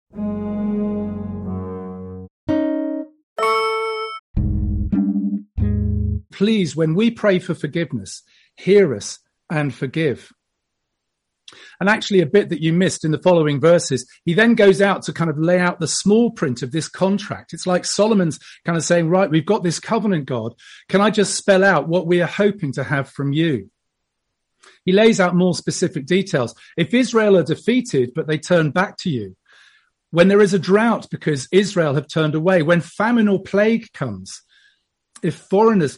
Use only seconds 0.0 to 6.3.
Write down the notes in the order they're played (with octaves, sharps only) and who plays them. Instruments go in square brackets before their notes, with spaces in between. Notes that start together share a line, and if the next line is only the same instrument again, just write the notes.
[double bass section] F#1 G#3
F#2
[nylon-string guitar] C#4 D#4
[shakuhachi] A4 [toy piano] E5 C#6 [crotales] E6 C#7
[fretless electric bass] F1 C2 G#2
G3 G#3 C#4 D4
D#2 G#2 G#3